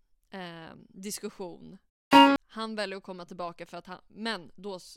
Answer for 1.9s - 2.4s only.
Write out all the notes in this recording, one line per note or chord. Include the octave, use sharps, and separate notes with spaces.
C#4 A#5